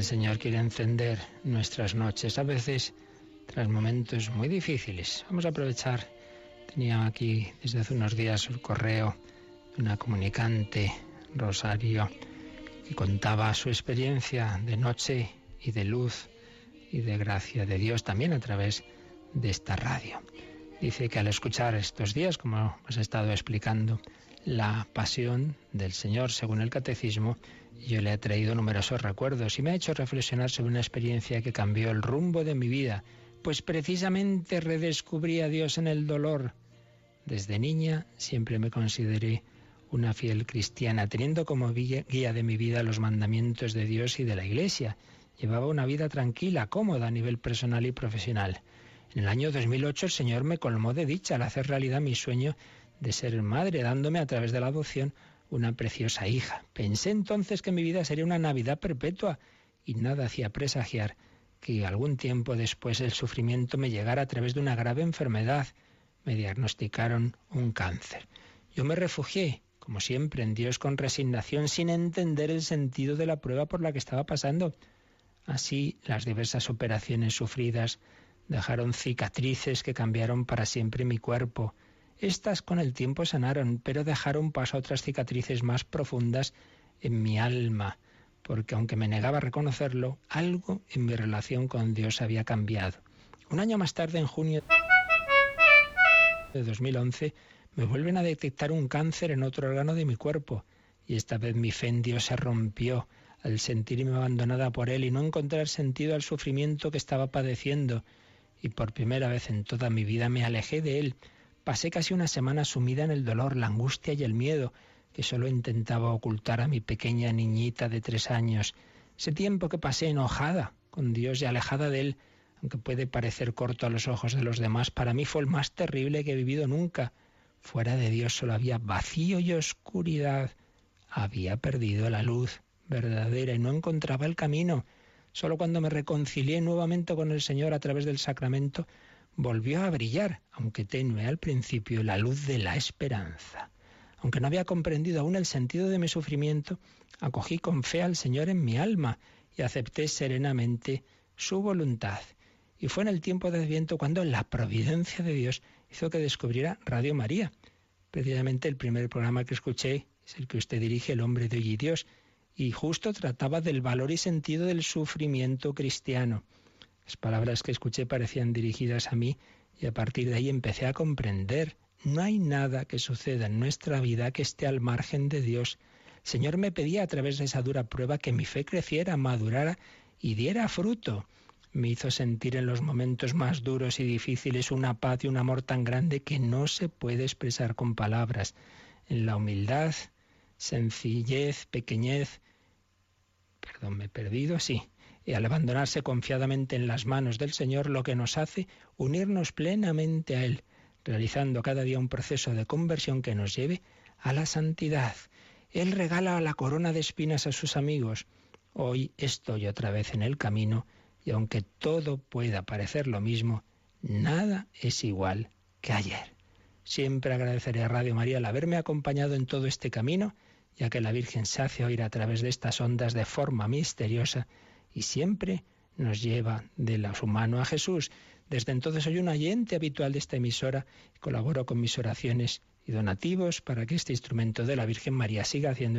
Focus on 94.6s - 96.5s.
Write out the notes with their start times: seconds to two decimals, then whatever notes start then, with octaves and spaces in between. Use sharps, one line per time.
94.70 E5
94.90 F#5
95.09 E5
95.29 C#5
95.59 E5
95.67 D5
95.97 F#5
96.05 E5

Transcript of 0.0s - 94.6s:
Señor quiere encender nuestras noches, a veces tras momentos muy difíciles. Vamos a aprovechar, tenía aquí desde hace unos días el correo de una comunicante, Rosario, que contaba su experiencia de noche y de luz y de gracia de Dios también a través de esta radio. Dice que al escuchar estos días, como hemos estado explicando, la pasión del Señor según el catecismo, yo le he traído numerosos recuerdos y me ha hecho reflexionar sobre una experiencia que cambió el rumbo de mi vida, pues precisamente redescubrí a Dios en el dolor. Desde niña siempre me consideré una fiel cristiana, teniendo como guía de mi vida los mandamientos de Dios y de la Iglesia. Llevaba una vida tranquila, cómoda a nivel personal y profesional. En el año 2008 el Señor me colmó de dicha al hacer realidad mi sueño de ser madre, dándome a través de la adopción una preciosa hija. Pensé entonces que mi vida sería una Navidad perpetua y nada hacía presagiar que algún tiempo después el sufrimiento me llegara a través de una grave enfermedad. Me diagnosticaron un cáncer. Yo me refugié, como siempre, en Dios con resignación, sin entender el sentido de la prueba por la que estaba pasando. Así, las diversas operaciones sufridas dejaron cicatrices que cambiaron para siempre mi cuerpo. Estas con el tiempo sanaron, pero dejaron paso a otras cicatrices más profundas en mi alma, porque aunque me negaba a reconocerlo, algo en mi relación con Dios había cambiado. Un año más tarde, en junio